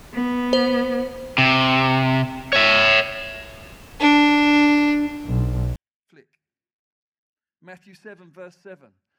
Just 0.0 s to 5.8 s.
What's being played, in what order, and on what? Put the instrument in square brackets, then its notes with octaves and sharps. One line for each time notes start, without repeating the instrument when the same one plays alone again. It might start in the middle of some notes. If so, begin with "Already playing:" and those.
[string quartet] B3
[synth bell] C5
[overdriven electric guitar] C3
C#5 E5
[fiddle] D4
[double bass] B1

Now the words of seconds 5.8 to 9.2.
Flick. Matthew 7, verse 7.